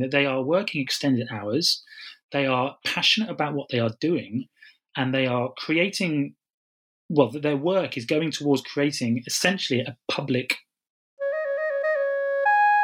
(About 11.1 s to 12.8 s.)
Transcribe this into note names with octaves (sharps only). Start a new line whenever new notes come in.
C#5
D#5
C#5
D#5
C#5
D#5
C#5
G#5